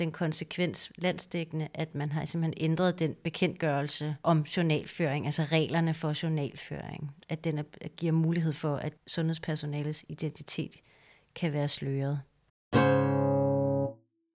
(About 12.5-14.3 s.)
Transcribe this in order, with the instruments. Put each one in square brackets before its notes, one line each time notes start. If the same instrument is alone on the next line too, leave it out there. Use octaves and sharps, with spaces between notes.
[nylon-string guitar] G#2 C#3 C5 C#5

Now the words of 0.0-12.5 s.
en konsekvens landsdækkende, at man har simpelthen ændret den bekendtgørelse om journalføring, altså reglerne for journalføring, at den er, giver mulighed for, at sundhedspersonalets identitet kan være sløret.